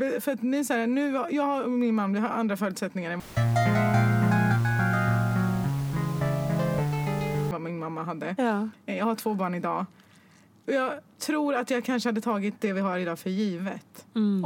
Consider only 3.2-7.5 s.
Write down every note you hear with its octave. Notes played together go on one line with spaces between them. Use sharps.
A#2 D5 E5
D#5 F5
F3 G#3
E5 F#5
A#2 F5 G5
F3 G#3
F#5 G#5
A#2 F5 G5
F#5 G#5
F#3 F5 G5
D#5 F5
A#2
F#3
C#3
E3 G#3
C#3 D5 E5
E3 G#3
C5 D5
D3 A4
A4
G3 G#4
G#4
D3